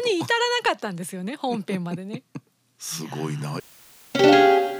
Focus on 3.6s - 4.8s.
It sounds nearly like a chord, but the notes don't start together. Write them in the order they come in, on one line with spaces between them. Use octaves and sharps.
C#4 G4 D4 F5 G#4